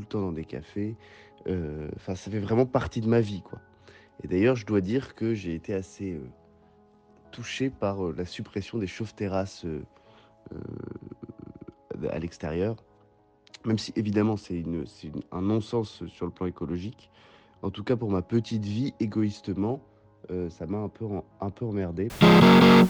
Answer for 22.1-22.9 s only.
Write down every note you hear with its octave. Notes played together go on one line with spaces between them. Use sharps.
F3 G#3
F#3 A#3
F#3 A#3